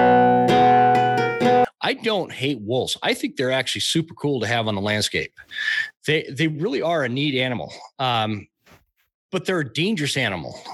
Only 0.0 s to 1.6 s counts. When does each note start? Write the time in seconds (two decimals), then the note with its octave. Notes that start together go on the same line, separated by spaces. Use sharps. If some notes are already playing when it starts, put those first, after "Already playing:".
Already playing: B2 F#3 B3 B4
0.48 B2 G#3 B3
0.95 B4
1.17 A#4
1.41 B2 G#3 B3